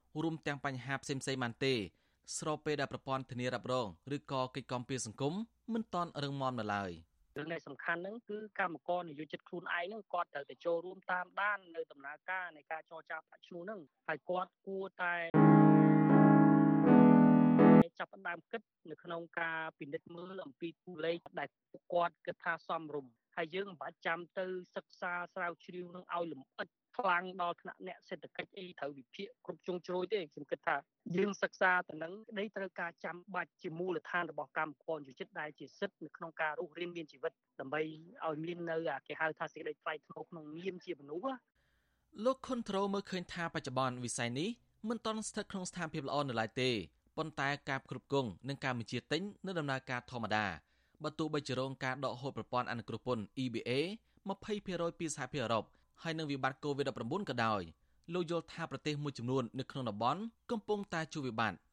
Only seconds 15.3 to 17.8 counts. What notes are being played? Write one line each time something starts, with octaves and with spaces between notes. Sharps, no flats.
D#3 G#3 C#4 E4
D#3 G#3 C#4 E4
E3 G#3 B3 D4
E3 G#3 B3 D4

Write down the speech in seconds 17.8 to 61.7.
ចាប់ផ្ដើមគិតនៅក្នុងការពិនិត្យមើលអំពីតួលេខដែលគាត់គិតថាសមរម្យ ហើយយើងមិនបាច់ចាំទៅសិក្សាស្រាវជ្រាវនឹងឲ្យលម្អិតខ្លាំងដល់ថ្នាក់អ្នកសេដ្ឋកិច្ចអីត្រូវវិភាគគ្រប់ជ្រុងជ្រោយទេខ្ញុំគិតថាយើងសិក្សាទៅនឹងដីត្រូវការចាំបាច់ជាមូលដ្ឋានរបស់កម្មករយុចិត្តដែលជាសិទ្ធិនៅក្នុងការរស់រានមានជីវិតដើម្បីឲ្យមាននៅគេហៅថាសេចក្តីថ្លៃថ្នូរក្នុងនាមជាមនុស្សលោកខុនត្រូលមើលឃើញថាបច្ចុប្បន្នវិស័យនេះមិនទាន់ស្ថិតក្នុងស្ថានភាពល្អនៅឡើយទេប៉ុន្តែការគ្រប់គ្រងនិងការបញ្ជាទិញនៅដំណើរការធម្មតា បើទោះបីជារងការដកហូតប្រព័ន្ធអនុគ្រោះពន្ធ EBA 20%ពីសហភាពអឺរ៉ុប ហើយនឹងវិបត្តិ COVID-19 ក៏ដោយ លោកយល់ថាប្រទេសមួយចំនួននៅក្នុងតំបន់កំពុងតែជួបវិបត្តិ